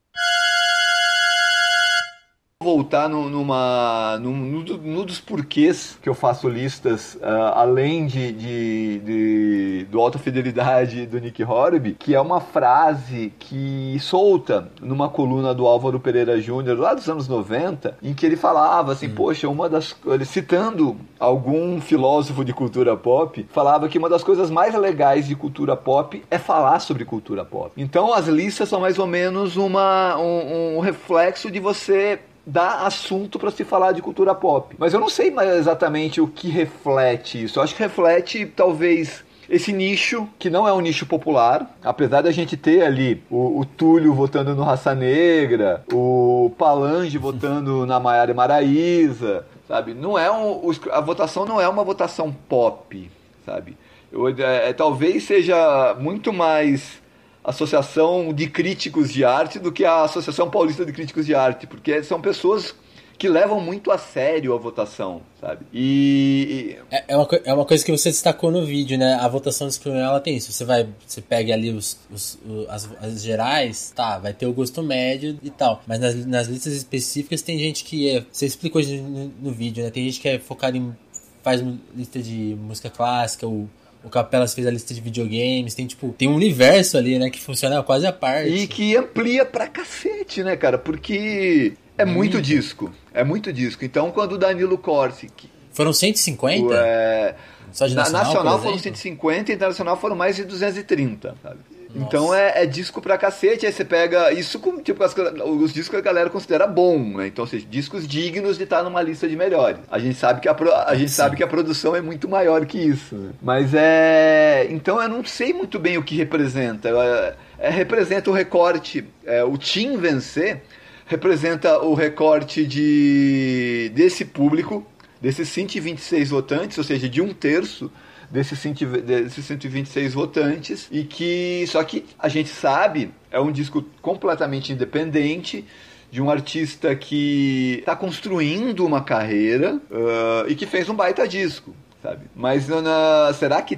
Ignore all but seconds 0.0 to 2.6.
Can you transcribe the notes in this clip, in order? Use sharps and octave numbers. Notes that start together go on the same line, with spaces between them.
F5 F#6 G#6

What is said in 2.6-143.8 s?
voltar no, numa, no, dos porquês que eu faço listas, uh, além de, de, de, do Alta Fidelidade do Nick Horby, que é uma frase que solta numa coluna do Álvaro Pereira Júnior, lá dos anos 90, em que ele falava assim, hum. poxa, uma das... Ele citando algum filósofo de cultura pop, falava que uma das coisas mais legais de cultura pop é falar sobre cultura pop. Então as listas são mais ou menos uma, um, um reflexo de você dar assunto para se falar de cultura pop. Mas eu não sei mais exatamente o que reflete isso. Eu acho que reflete talvez esse nicho, que não é um nicho popular, apesar da gente ter ali o, o Túlio votando no Raça Negra, o Palange votando na Maiara Maraíza, sabe? Não é um, a votação não é uma votação pop, sabe? Eu, é, é, talvez seja muito mais Associação de Críticos de Arte do que a Associação Paulista de Críticos de Arte, porque são pessoas que levam muito a sério a votação, sabe? E. É, é, uma, é uma coisa que você destacou no vídeo, né? A votação Scream, ela tem isso. Você vai. Você pega ali os, os, os as, as, gerais, tá, vai ter o gosto médio e tal. Mas nas, nas listas específicas tem gente que é. Você explicou no, no vídeo, né? Tem gente que é focada em. faz lista de música clássica, ou o Capelas fez a lista de videogames, tem tipo, tem um universo ali, né, que funciona quase a parte. E que amplia pra cacete, né, cara? Porque é hum. muito disco. É muito disco. Então, quando o Danilo Corsi. Que, foram 150? É, Só de nacional, nacional foram 150, internacional foram mais de 230, sabe? Então é, é, disco pra cacete, aí você pega isso como tipo as, os discos que a galera considera bom, né? Então, seja, discos dignos de estar numa lista de melhores. A gente sabe que a, a gente sabe que a produção é muito maior que isso. Né? Mas é. Então eu não sei muito bem o que representa. É, é, representa o recorte. É, o Team vencer representa o recorte de desse público, desses 126 votantes, ou seja, de um terço desses, desses 126 votantes e que só que a gente sabe é um disco completamente independente de um artista que está construindo uma carreira uh, e que fez um baita disco, sabe? Mas na, será que